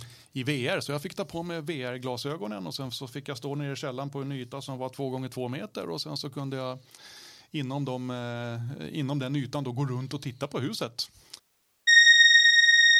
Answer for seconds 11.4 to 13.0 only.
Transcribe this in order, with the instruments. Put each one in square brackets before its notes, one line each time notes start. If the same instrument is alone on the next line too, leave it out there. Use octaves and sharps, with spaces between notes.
[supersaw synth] A#6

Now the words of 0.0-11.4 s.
i VR. Så jag fick ta på mig VR-glasögonen och sen så fick jag stå nere i källaren på en yta som var två gånger två meter och sen så kunde jag inom, de, eh, inom den ytan då gå runt och titta på huset.